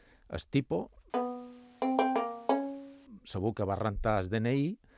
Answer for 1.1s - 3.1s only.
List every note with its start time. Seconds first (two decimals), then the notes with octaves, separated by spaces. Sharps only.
1.14 B3
1.82 C4
1.99 C4
2.16 A#3
2.49 C#4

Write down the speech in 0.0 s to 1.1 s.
El tipo,